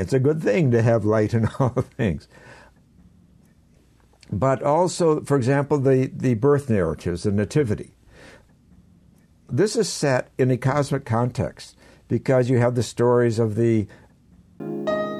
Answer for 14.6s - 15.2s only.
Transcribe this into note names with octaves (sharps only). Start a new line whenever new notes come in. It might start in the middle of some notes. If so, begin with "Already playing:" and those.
Already playing: D#3 G#3 C#4 F4
D#5